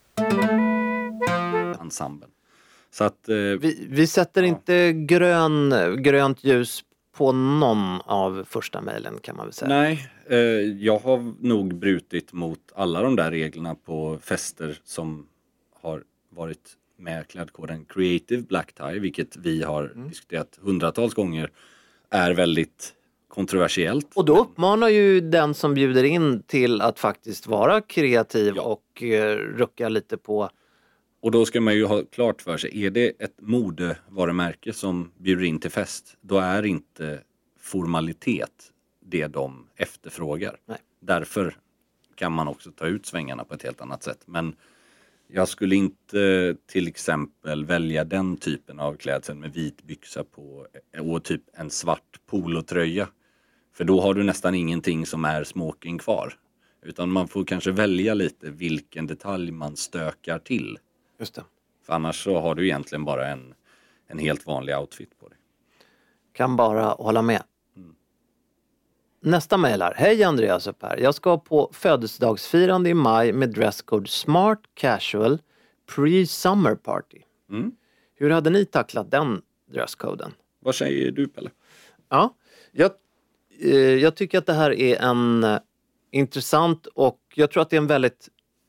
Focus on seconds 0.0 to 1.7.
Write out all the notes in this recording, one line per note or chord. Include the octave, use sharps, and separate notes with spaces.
A3 A4
G3
B4
A3 A4
B4
B4
F3 C5
A4